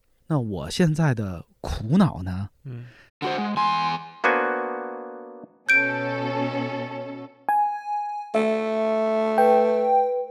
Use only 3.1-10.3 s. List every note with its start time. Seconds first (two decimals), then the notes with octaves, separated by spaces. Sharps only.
3.22 D3 F#4 C5 F#5
3.38 G#3
3.57 E2 G#5 C6
4.24 A#3 B3 D4 F#4 C5 G#5
5.69 B2 C#4 A4 G6 D7
7.49 G#5
8.35 A3 E5
9.38 B4 G5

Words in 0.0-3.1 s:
那我现在的苦恼呢，嗯